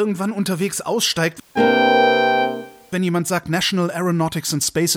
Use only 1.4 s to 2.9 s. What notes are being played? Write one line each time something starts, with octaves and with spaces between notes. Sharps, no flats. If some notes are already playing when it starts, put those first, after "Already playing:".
C3 A#3 C4 D4 A#4 B4 G5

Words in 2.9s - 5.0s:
wenn jemand sagt National Aeronautics and Space